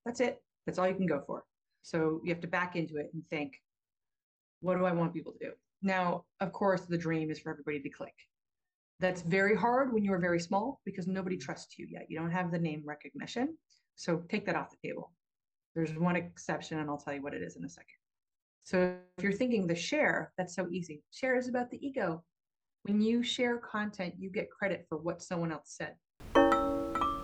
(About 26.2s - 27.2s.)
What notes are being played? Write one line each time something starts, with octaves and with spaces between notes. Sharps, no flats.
C#4 E4 A#4 C#5 C#6
E6
E6
D6